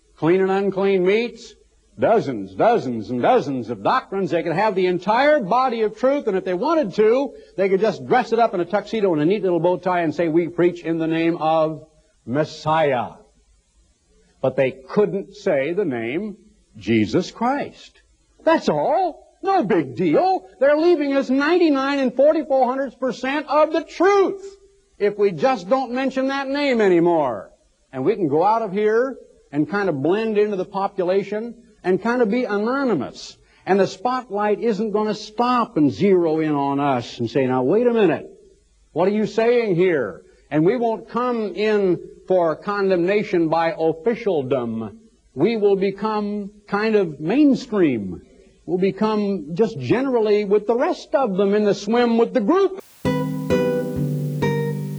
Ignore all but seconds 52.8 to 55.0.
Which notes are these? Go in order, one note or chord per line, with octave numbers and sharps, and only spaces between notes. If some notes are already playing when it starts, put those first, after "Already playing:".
D#3 G3 C4 B4
F#3 B3 D#4 G4 B4
D3 F#3 B3 D4
D3 G3 B3 D4 G4 A#4